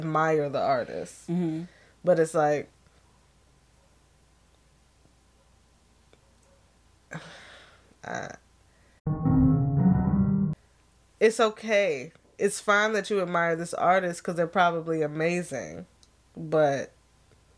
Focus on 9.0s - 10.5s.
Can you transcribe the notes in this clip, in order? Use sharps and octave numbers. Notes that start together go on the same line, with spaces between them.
D#3
E1 B2 D#3 C4
C#3
C#3 E3 F#3
C#2 G2 B2 F#3
D#3 G3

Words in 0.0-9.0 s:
admire the artist, mhm. but it's like. Uh,